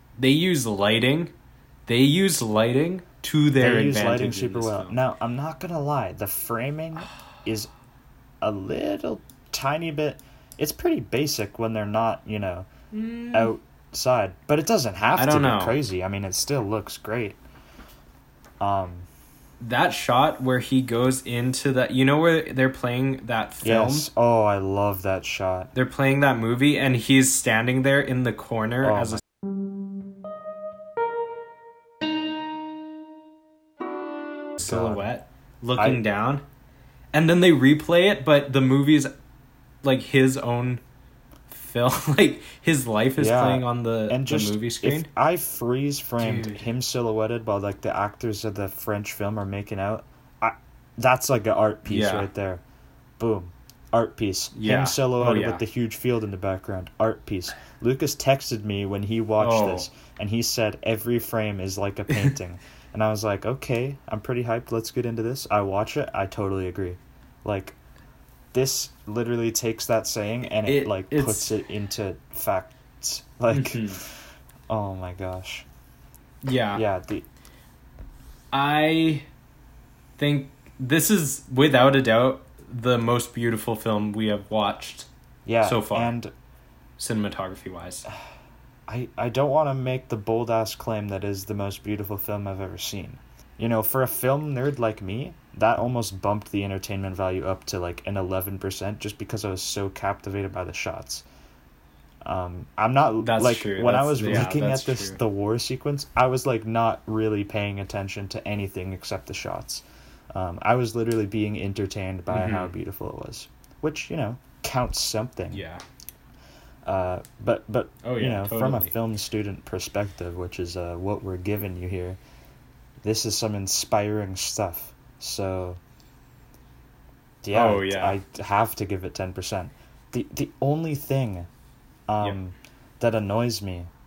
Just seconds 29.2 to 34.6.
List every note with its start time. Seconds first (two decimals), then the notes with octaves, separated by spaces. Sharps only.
29.43 G3
30.24 D#5
30.97 A#4
32.01 D#4 A#5
33.80 D4 E4 F#4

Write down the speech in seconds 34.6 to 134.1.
silhouette, looking I- down. And then they replay it, but the movie's like his own film. like his life is Yeah. playing on the, and just the movie screen. I freeze framed Dude. him silhouetted while like the actors of the French film are making out, I, that's like an art piece Yeah. right there. Boom, art piece. Yeah. Him silhouetted Oh, yeah. with the huge field in the background, art piece. Lucas texted me when he watched Oh. this, and he said every frame is like a painting, and I was like, okay, I'm pretty hyped. Let's get into this. I watch it. I totally agree. Like. This literally takes that saying and it, It- like it's- puts it into facts. Like, Mhm. Oh my gosh. yeah. Yeah, the I think this is without a doubt the most beautiful film we have watched yeah. So far. And cinematography wise. I I don't want to make the bold ass claim that is the most beautiful film I've ever seen. You know, for a film nerd like me, that almost bumped the entertainment value up to like an 11% just because I was so captivated by the shots. Um, I'm not That's like true. when I was yeah, looking at this true. the war sequence, I was like not really paying attention to anything except the shots. Um, I was literally being entertained by Mhm. how beautiful it was, which you know counts something. Yeah. Uh, but but Oh, you yeah, know, from a film student perspective, which is uh, what we're giving you here, this is some inspiring stuff. So, yeah, Oh, yeah. I have to give it ten percent. the The only thing, um, that annoys me,